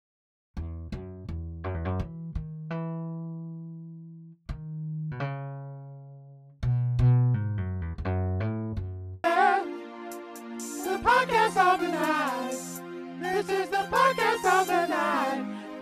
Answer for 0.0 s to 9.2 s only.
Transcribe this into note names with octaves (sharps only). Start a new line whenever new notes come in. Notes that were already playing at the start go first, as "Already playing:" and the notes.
E2
F#2
E2
F#2
E2
F#2
E3
D#3
E3
D#3
B2
C#3
B2
B2
G#2
F#2
E2
E2
F#2
A2
F#2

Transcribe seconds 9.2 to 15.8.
the podcast of the night. This is the podcast of the night.